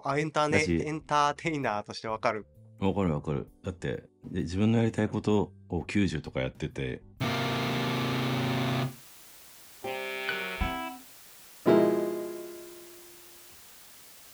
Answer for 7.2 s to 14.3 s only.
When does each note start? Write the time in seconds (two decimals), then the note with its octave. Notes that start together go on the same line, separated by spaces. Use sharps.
7.21 C3 A#3
9.84 C3 G3 C4 G4
10.29 F#3 A#4 F#6
10.61 C4 E4 F#5
11.66 B2 F3 G#3 E4 A#4